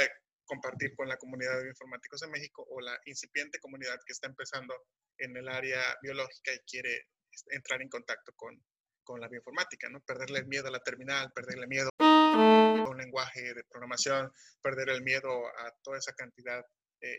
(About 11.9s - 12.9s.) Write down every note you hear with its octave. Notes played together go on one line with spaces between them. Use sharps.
D#4
A3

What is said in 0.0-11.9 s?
es compartir con la comunidad de bioinformáticos de México o la incipiente comunidad que está empezando en el área biológica y quiere este, entrar en contacto con, con la bioinformática, ¿no? Perderle miedo a la terminal, perderle miedo